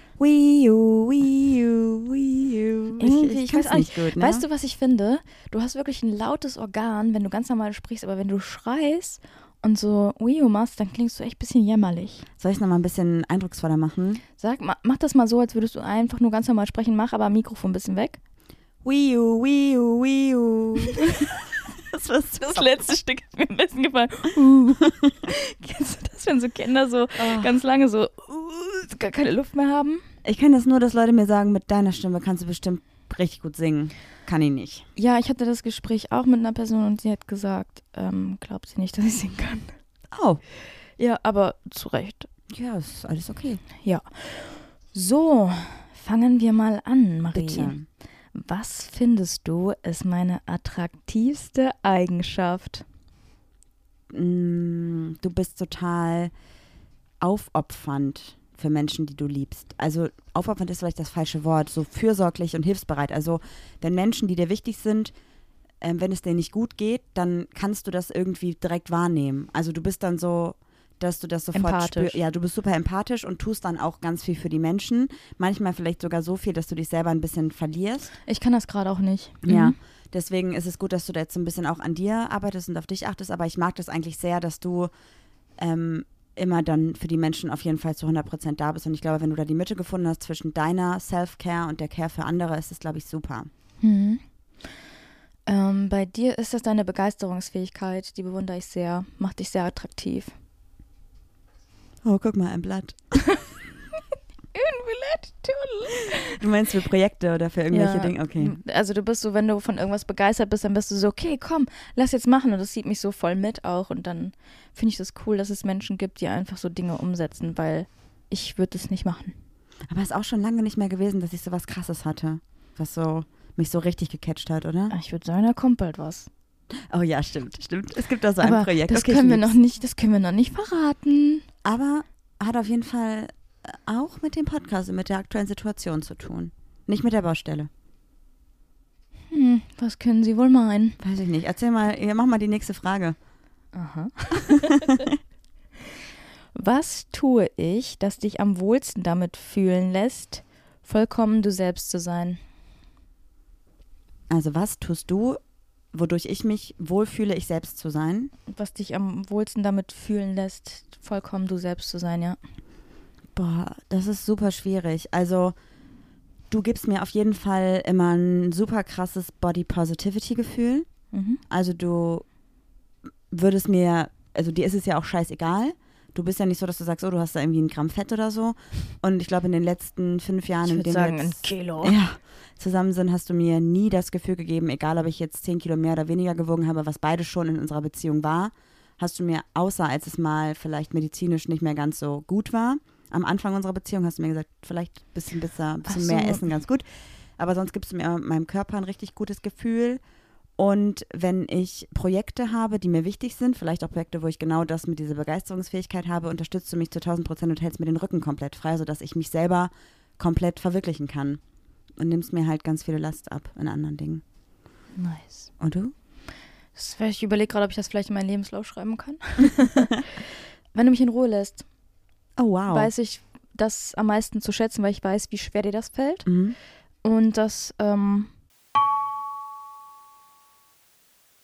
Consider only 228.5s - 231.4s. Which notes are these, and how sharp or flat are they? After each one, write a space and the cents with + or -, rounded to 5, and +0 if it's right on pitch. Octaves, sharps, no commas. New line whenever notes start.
A5 -30 C#6 +25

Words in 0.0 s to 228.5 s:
Wii U, Wii U, Wii U. Irgendwie, ich kann's weiß nicht. gut, ne? Weißt du, was ich finde? Du hast wirklich ein lautes Organ, wenn du ganz normal sprichst, aber wenn du schreist und so Wii U machst, dann klingst du echt ein bisschen jämmerlich. Soll ich es nochmal ein bisschen eindrucksvoller machen? Sag, ma, mach das mal so, als würdest du einfach nur ganz normal sprechen, mach aber Mikrofon ein bisschen weg. Wii U, Wii U, Wii U. das war Das letzte Stück hat mir am besten gefallen. Uh. Kennst du das, wenn so Kinder so Ah. ganz lange so uh, gar keine Luft mehr haben? Ich kenne das nur, dass Leute mir sagen, mit deiner Stimme kannst du bestimmt richtig gut singen. Kann ich nicht. Ja, ich hatte das Gespräch auch mit einer Person und sie hat gesagt, ähm, glaubt sie nicht, dass ich singen kann. Oh, Ja, aber zu Recht. ja, ist alles okay. Ja. So, fangen wir mal an, Marie. Bitte. Was findest du ist meine attraktivste Eigenschaft? Mm, Du bist total aufopfernd für Menschen, die du liebst. Also aufopfernd ist vielleicht das falsche Wort, so fürsorglich und hilfsbereit. Also wenn Menschen, die dir wichtig sind, ähm, wenn es denen nicht gut geht, dann kannst du das irgendwie direkt wahrnehmen. Also du bist dann so, dass du das sofort spürst. Ja, du bist super empathisch und tust dann auch ganz viel für die Menschen. Manchmal vielleicht sogar so viel, dass du dich selber ein bisschen verlierst. Ich kann das gerade auch nicht. Ja. Mhm. Deswegen ist es gut, dass du da jetzt so ein bisschen auch an dir arbeitest und auf dich achtest. Aber ich mag das eigentlich sehr, dass du ähm, immer dann für die Menschen auf jeden Fall zu 100 Prozent da bist. Und ich glaube, wenn du da die Mitte gefunden hast zwischen deiner Self-Care und der Care für andere, ist es, glaube ich, super. Mhm. Ähm, bei dir ist das deine Begeisterungsfähigkeit, die bewundere ich sehr, macht dich sehr attraktiv. Oh, guck mal, ein Blatt. Du meinst für Projekte oder für irgendwelche Ja, Dinge? Okay. Also du bist so, wenn du von irgendwas begeistert bist, dann bist du so, okay, komm, lass jetzt machen. Und das sieht mich so voll mit auch. Und dann finde ich das cool, dass es Menschen gibt, die einfach so Dinge umsetzen, weil ich würde es nicht machen. Aber es ist auch schon lange nicht mehr gewesen, dass ich so was Krasses hatte, was so mich so richtig gecatcht hat, oder? Ah, Ich würde sagen, da kommt bald was. Oh ja, stimmt, stimmt. Es gibt da so ein Aber Projekt. das Okay, können wir noch nicht, das können wir noch nicht verraten. Aber hat auf jeden Fall äh, auch mit dem Podcast und mit der aktuellen Situation zu tun. Nicht mit der Baustelle. Hm, was können Sie wohl meinen? Weiß ich nicht. Erzähl mal, mach mal die nächste Frage. Aha. Was tue ich, das dich am wohlsten damit fühlen lässt, vollkommen du selbst zu sein? Also was tust du, wodurch ich mich wohlfühle, ich selbst zu sein? Was dich am wohlsten damit fühlen lässt, vollkommen du selbst zu sein, ja. Boah, das ist super schwierig. Also du gibst mir auf jeden Fall immer ein super krasses Body Positivity Gefühl. Mhm. Also du würdest mir, also dir ist es ja auch scheißegal. Du bist ja nicht so, dass du sagst, oh, du hast da irgendwie ein Gramm Fett oder so. Und ich glaube, in den letzten fünf Jahren, Ich in denen sagen, wir ein jetzt Kilo. ja, zusammen sind, hast du mir nie das Gefühl gegeben, egal ob ich jetzt zehn Kilo mehr oder weniger gewogen habe, was beide schon in unserer Beziehung war, hast du mir, außer als es mal vielleicht medizinisch nicht mehr ganz so gut war, am Anfang unserer Beziehung hast du mir gesagt, vielleicht ein bisschen, besser, ein bisschen so. mehr essen ganz gut. Aber sonst gibst du mir meinem Körper ein richtig gutes Gefühl. Und wenn ich Projekte habe, die mir wichtig sind, vielleicht auch Projekte, wo ich genau das mit dieser Begeisterungsfähigkeit habe, unterstützt du mich zu 1000 Prozent und hältst mir den Rücken komplett frei, sodass ich mich selber komplett verwirklichen kann. Und nimmst mir halt ganz viele Last ab in anderen Dingen. Nice. Und du? Das, ich überlege gerade, ob ich das vielleicht in meinen Lebenslauf schreiben kann. Wenn du mich in Ruhe lässt, Oh, wow. weiß ich das am meisten zu schätzen, weil ich weiß, wie schwer dir das fällt. mhm. Und das, ähm,